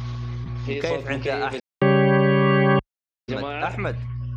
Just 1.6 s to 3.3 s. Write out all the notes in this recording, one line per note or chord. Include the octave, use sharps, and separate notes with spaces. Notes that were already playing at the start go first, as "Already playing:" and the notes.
C#3 G3 G4 C#5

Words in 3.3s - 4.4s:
جماعة. أحمد.